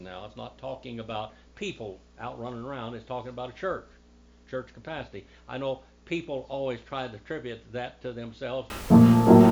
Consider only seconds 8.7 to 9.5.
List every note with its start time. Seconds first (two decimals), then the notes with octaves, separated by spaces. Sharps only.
8.90 A#2 F3 A3
9.27 A2 F#3 A#3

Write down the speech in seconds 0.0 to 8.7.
now. It's not talking about people out running around. It's talking about a church, church capacity. I know people always try to attribute that to themselves